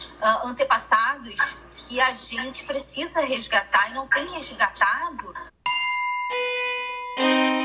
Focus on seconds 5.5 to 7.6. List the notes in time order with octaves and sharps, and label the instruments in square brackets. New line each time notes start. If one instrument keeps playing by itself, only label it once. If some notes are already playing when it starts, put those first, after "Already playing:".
[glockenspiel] B5 C7 F7
[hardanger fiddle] B4
C4 D#4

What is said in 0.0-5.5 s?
ah, antepassados que a gente precisa resgatar e não tem resgatado